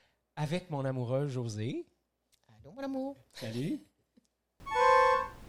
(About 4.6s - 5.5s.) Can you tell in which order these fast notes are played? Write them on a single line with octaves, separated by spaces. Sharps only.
C#6 A5 B4 C5